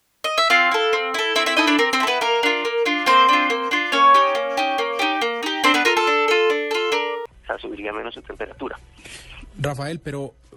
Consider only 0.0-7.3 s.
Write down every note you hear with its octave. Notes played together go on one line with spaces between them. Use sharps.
D#5
E5
C4 F4 F5
E4 A4
C4
E4 A4
C4 E4 E5
E4 E5
D#4 E4 A4 D#5
D4 D5
C4 A#4
C4 C5
E4 A4
B3 B4
A#3 A#4
D4 F4
A#3
D4 F4
A#3 C4 C5
D4 F4
A#3
D4 F4
A#3 C#4 C#5
D#4 G4
A#3
D#4 G4
A#3
D#4 G4
A#3
D#4 G4
C4 D4 C5
B3 B4
F4 A4 A#4
A4
D4
F4 A4
D4
F4 A4
D4 A#4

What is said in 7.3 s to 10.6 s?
o sea, subiría menos su temperatura. Rafael, pero